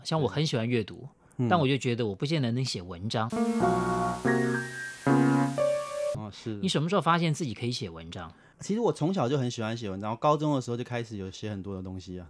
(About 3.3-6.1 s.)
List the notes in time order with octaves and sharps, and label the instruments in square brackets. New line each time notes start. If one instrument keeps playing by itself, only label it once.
[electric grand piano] A3 A#3
B1 F3 F#4 F5 C#6
C3 A#3 F#4 G#6 A#6
G6
C#3 A#3 B3 C#4 F4
C#5 D5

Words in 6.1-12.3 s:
哦，是。你什么时候发现自己可以写文章？其实我从小就很喜欢写文章，高中的时候就开始有写很多的东西啊。